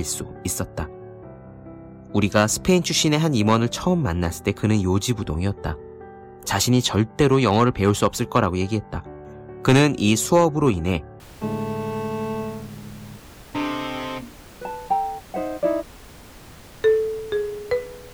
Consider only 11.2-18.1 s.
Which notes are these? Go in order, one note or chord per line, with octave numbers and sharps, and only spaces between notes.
A2 D3 G#3 A3
C3 D4 A4 C5 D#5
B4 A5
A4 G5 A#5
D#4 C5 E5 F#5
D#4 E4 D5
A4
G#4
B4